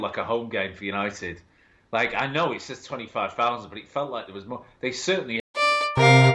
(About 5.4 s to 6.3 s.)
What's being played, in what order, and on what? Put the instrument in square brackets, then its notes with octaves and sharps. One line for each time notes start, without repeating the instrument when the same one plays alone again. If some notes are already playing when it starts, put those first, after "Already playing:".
[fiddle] D5
[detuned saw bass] C3 [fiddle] A#4 F5